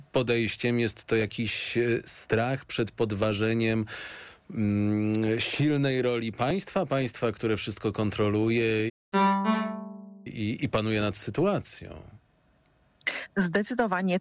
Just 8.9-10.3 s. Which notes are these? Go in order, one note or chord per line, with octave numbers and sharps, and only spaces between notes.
G3
A3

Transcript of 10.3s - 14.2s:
i, i panuje nad sytuacją. Zdecydowanie